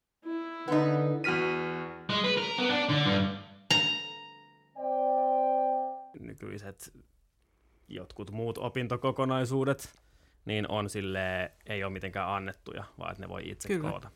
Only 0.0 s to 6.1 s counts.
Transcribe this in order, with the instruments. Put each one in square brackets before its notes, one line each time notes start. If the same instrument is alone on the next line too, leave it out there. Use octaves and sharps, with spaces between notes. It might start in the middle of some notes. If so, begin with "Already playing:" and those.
[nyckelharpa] E4
[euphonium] D3 [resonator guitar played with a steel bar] B3 D#4
[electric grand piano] E2 F#4 F6 B6 D#7
[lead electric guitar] G#3
B4
A#4
B3
D4
D3
G2
[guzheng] A#5
[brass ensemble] C4 D5 G5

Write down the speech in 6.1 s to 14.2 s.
nykyiset jotkut muut opintokokonaisuudet, niin on sille ei ole mitenkään annettuja, vaan että ne voi itse Kyllä. koota.